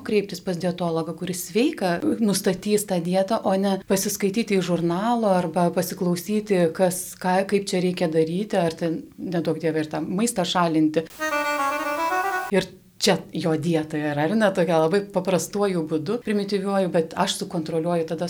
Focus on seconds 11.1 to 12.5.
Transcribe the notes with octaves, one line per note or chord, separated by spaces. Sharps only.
D#4
D4
D4
C#4
D4
D#4
D4
E4
F#4
G4
F#4